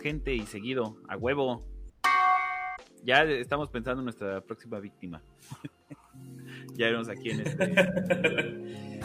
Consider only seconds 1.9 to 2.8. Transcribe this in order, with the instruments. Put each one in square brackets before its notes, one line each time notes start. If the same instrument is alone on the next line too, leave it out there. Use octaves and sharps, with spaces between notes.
[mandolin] F#4 [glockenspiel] D6 G6 C7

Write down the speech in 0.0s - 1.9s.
gente y seguido, a huevo.